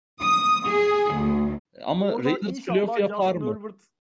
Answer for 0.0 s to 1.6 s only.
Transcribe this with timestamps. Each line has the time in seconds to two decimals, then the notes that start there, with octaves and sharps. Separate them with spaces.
0.21 D#6
0.66 G#4
1.13 D2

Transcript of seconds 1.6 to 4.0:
Ama Orada Raiders playoff yapar Justin mı? Herbert